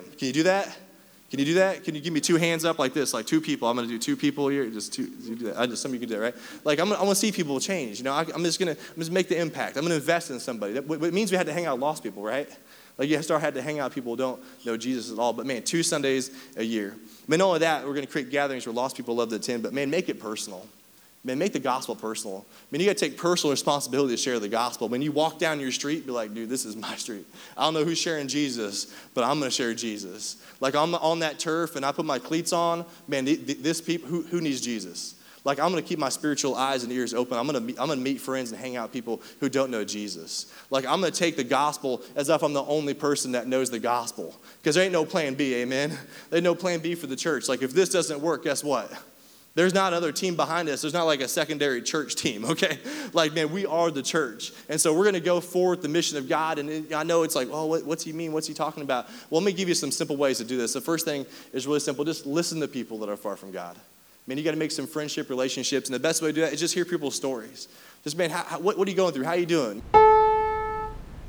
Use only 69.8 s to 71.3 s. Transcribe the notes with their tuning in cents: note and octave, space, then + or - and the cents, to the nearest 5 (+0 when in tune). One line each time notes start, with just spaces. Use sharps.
A4 -25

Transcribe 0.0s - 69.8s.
Can you do that? Can you do that? Can you give me two hands up like this, like two people? I'm going to do two people here. Just two. You do that. I just, some of you can do that, right? Like I'm, I want to see people change. You know, I, am just going to, I'm just make the impact. I'm going to invest in somebody. That, it means we had to hang out lost people, right? Like you start had to hang out people who don't know Jesus at all. But man, two Sundays a year. Mean, not only that, we're going to create gatherings where lost people love to attend. But man, make it personal. Man, make the gospel personal. I mean, you got to take personal responsibility to share the gospel. When you walk down your street, be like, dude, this is my street. I don't know who's sharing Jesus, but I'm going to share Jesus. Like, I'm on that turf and I put my cleats on. Man, this people, who, who needs Jesus? Like, I'm going to keep my spiritual eyes and ears open. I'm going, to I'm going to meet friends and hang out with people who don't know Jesus. Like, I'm going to take the gospel as if I'm the only person that knows the gospel. Because there ain't no plan B, amen? There's no plan B for the church. Like, if this doesn't work, guess what? There's not another team behind us. There's not like a secondary church team, okay? Like, man, we are the church. And so we're going to go forward the mission of God. And I know it's like, oh, what, what's he mean? What's he talking about? Well, let me give you some simple ways to do this. The first thing is really simple just listen to people that are far from God. Man, you got to make some friendship relationships. And the best way to do that is just hear people's stories. Just, man, how, how, what, what, are you going through? How are you doing?